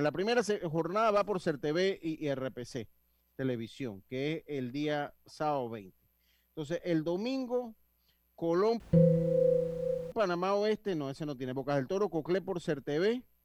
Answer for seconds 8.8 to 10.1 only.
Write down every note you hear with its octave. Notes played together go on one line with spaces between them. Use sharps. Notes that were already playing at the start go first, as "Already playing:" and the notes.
E3 B4 C5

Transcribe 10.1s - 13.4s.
Panamá Oeste, no, ese no tiene Bocas del Toro, Coclé por CERTV